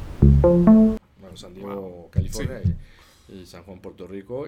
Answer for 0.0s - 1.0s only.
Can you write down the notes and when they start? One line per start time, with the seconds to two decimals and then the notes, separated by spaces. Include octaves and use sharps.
0.22 C#2
0.44 F3
0.67 A3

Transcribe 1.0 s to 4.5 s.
Bueno, San Diego, California y, y, San Juan, Puerto Rico.